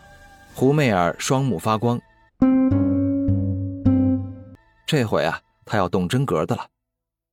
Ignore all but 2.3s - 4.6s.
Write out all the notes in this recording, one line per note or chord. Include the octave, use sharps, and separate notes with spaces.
C4
G2 C#4
G2
G2 C4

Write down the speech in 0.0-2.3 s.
胡媚儿双目发光，